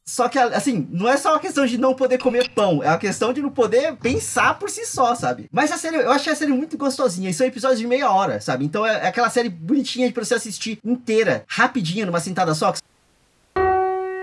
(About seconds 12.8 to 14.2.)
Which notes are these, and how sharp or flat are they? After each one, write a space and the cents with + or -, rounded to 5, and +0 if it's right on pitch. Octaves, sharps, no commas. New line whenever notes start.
F#4 +30